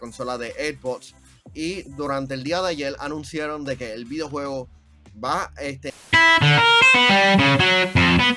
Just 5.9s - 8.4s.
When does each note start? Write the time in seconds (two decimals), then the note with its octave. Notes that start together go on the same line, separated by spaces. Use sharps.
6.14 E4
6.42 D3
6.57 A#4
6.82 C5
6.94 B3
7.09 G3
7.39 C#3
7.60 F#3
7.96 F2
8.19 B3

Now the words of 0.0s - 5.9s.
consola de Xbox. Y durante el día de ayer anunciaron de que el videojuego va, este,